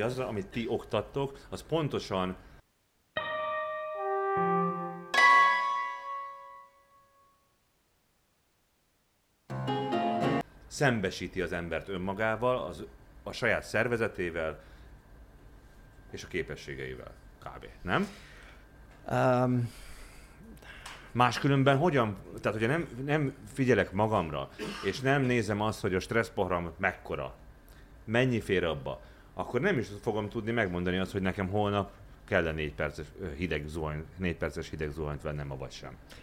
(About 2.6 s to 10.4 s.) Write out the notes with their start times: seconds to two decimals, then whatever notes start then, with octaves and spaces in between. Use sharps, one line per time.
3.17 D#5 A#5 D6
3.97 G4
4.37 F3
5.14 C#5 B5
9.50 C2
9.67 C4 G#4
9.92 A2 F4 D#5
10.21 E2 A#2 C#3 G#3 A#3 C4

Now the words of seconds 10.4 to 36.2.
szembesíti az embert önmagával, az, a saját szervezetével és a képességeivel. Kb. Nem? Um, Máskülönben hogyan, tehát hogyha nem, nem figyelek magamra, és nem nézem azt, hogy a stresszprogram mekkora, mennyi fér abba, akkor nem is fogom tudni megmondani azt, hogy nekem holnap kell-e négy perces hideg zuhany, négy perces hideg zuhanyt vennem, vagy sem.